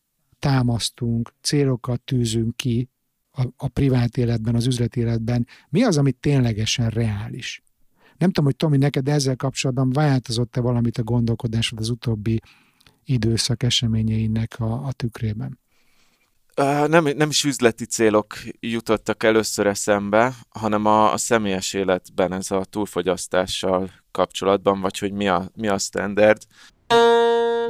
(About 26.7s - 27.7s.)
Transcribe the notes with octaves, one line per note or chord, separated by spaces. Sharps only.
A#3